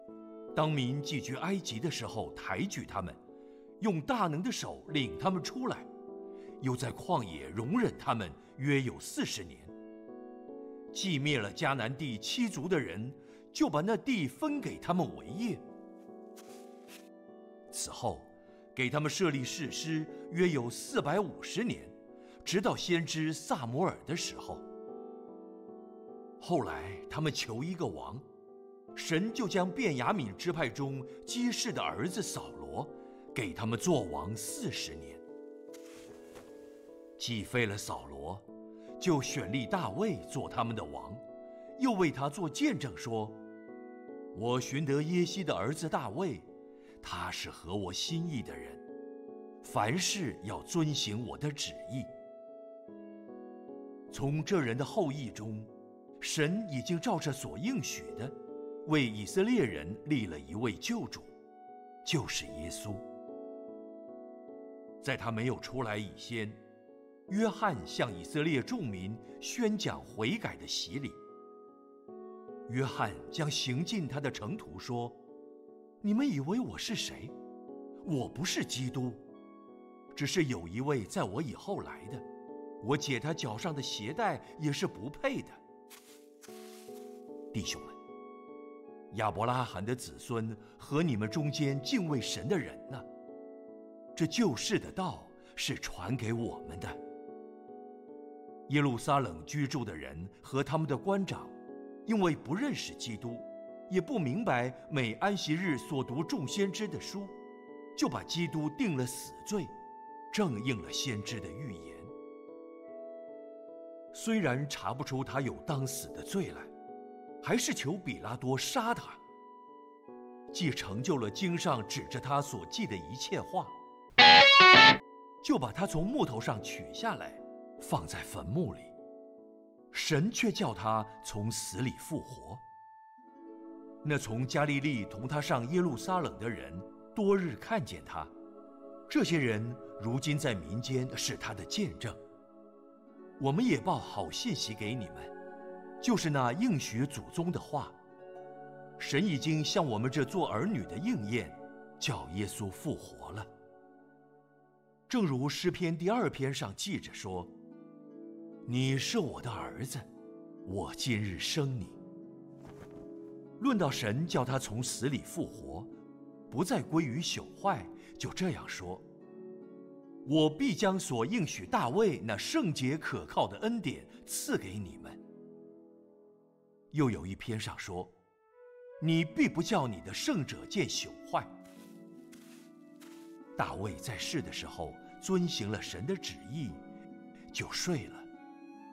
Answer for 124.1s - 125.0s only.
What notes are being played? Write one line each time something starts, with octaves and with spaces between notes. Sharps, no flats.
B3 G#5
C#5
F#4
C2 A4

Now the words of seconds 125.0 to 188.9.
就把他从木头上取下来，放在坟墓里。神却叫他从死里复活。那从加利利同他上耶路撒冷的人，多日看见他。这些人如今在民间是他的见证。我们也报好信息给你们，就是那应许祖宗的话。神已经向我们这做儿女的应验，叫耶稣复活了。正如诗篇第二篇上记着说：“你是我的儿子，我今日生你。”论到神叫他从死里复活，不再归于朽坏，就这样说：“我必将所应许大卫那圣洁可靠的恩典赐给你们。”又有一篇上说：“你必不叫你的圣者见朽坏。”大卫在世的时候遵行了神的旨意，就睡了。